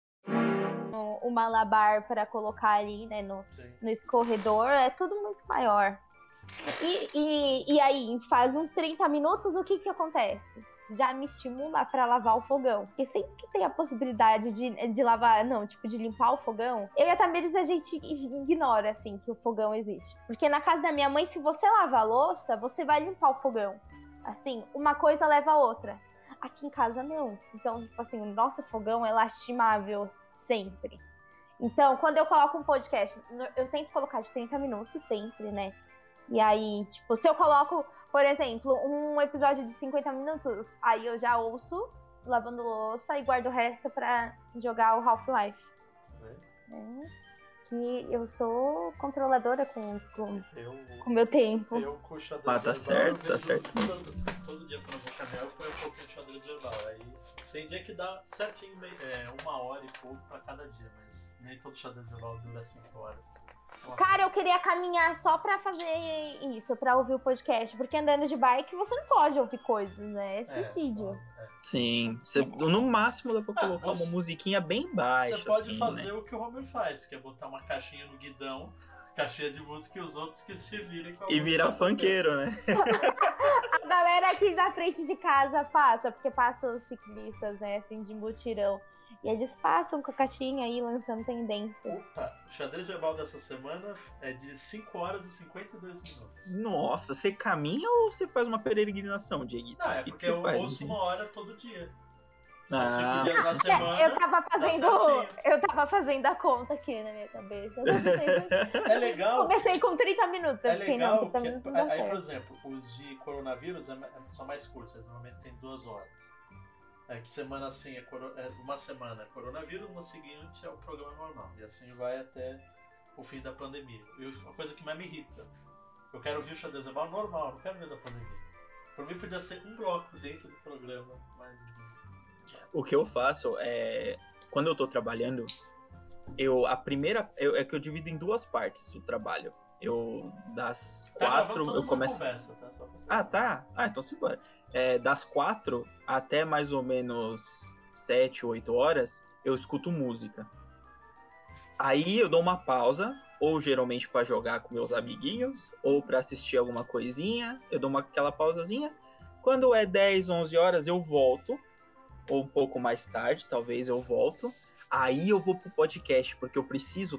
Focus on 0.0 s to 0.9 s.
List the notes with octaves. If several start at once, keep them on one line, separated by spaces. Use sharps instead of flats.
E3 G3 A#3 C#4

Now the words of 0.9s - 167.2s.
o malabar para colocar ali, né, no, Sim. no escorredor, é tudo muito maior. E, e, e aí, faz uns 30 minutos, o que que acontece? Já me estimula para lavar o fogão. Porque sempre que tem a possibilidade de, de lavar, não, tipo, de limpar o fogão, eu e a Tamires a gente ignora, assim, que o fogão existe. Porque na casa da minha mãe, se você lava a louça, você vai limpar o fogão. Assim, uma coisa leva a outra. Aqui em casa, não. Então, tipo assim, o nosso fogão é lastimável sempre. Então, quando eu coloco um podcast, eu tento colocar de 30 minutos sempre, né? E aí, tipo, se eu coloco, por exemplo, um episódio de 50 minutos, aí eu já ouço lavando louça e guardo o resto pra jogar o Half-Life. né? né? Que eu sou controladora com com Eu. com o meu tempo. Eu com o xadrez Ah, tá verbal, certo, tá certo. Todo, todo dia quando eu vou caminhar, eu ponho um pouquinho de xadrez verbal. Aí tem dia que dá certinho, meio- é, uma hora e pouco pra cada dia, mas nem todo xadrez verbal dura cinco horas. Cara, eu queria caminhar só pra fazer isso, pra ouvir o podcast, porque andando de bike você não pode ouvir coisas, né? É suicídio. é. Sim. Cê- no máximo dá pra Ah, colocar você- uma musiquinha bem baixa, Você pode assim, fazer né? o que o Homer faz, que é botar uma caixinha no guidão, caixinha de música e os outros que se virem com a E também. funkeiro, né? A galera aqui na frente de casa passa, porque passam os ciclistas, né, assim, de mutirão. E eles passam com a caixinha aí lançando tendência. Opa, o xadrez verbal dessa semana é de 5 horas e 52 minutos. Nossa, você caminha ou você faz uma peregrinação, Dieguito? Não, é porque eu faz? ouço uma hora todo dia. Ah, semana. eu tava fazendo. certinho. Eu tava fazendo a conta aqui na minha cabeça. Eu comecei, É legal. comecei com 30 minutos. É legal não, 30 que, minutos não dá aí, por exemplo, os de coronavírus é são mais curtos, normalmente tem duas horas. É que semana assim é, é uma semana é coronavírus, na seguinte é o programa normal. E assim vai até o fim da pandemia. E uma coisa que mais me irrita. Eu quero ouvir o xadrez normal, não quero ver da pandemia. Por mim podia ser um bloco dentro do programa, mas. O que eu faço é. Quando eu tô trabalhando, eu. A primeira. Eu, é que eu divido em duas partes o trabalho. Eu. Das Tá quatro. eu começo. Conversa, tá? Ah, tá. Ah, então simbora. É, das quatro até mais ou menos sete, oito horas, eu escuto música. Aí eu dou uma pausa, ou geralmente pra jogar com meus amiguinhos, ou pra assistir alguma coisinha, eu dou uma, aquela pausazinha. Quando é 10, 11 horas, eu volto, ou um pouco mais tarde, talvez eu volto. Aí eu vou pro podcast, porque eu preciso